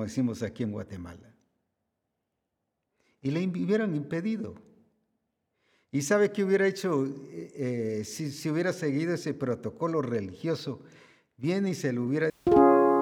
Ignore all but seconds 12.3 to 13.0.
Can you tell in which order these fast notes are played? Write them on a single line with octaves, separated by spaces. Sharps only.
F4 G#4 C#4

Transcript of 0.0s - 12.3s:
decimos aquí en Guatemala. Y le hubieran impedido. ¿Y sabe qué hubiera hecho eh, eh, si, si hubiera seguido ese protocolo religioso? Viene y se lo hubiera